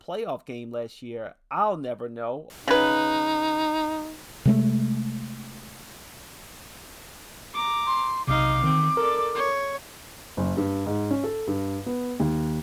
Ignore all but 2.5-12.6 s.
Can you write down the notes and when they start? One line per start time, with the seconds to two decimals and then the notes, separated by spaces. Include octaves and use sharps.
2.68 C#3 D#4 B4
4.45 C3 G#3 A3
7.54 A#5 D6
7.87 C6
8.27 B1 C3 D#4 F5 D6
8.64 D#3 C4
8.97 A4 A#4 D5
9.35 C#5
10.37 F#1
10.57 G2
10.86 G#2
11.11 C#4
11.24 A4
11.47 G2
11.86 B3
12.20 D#2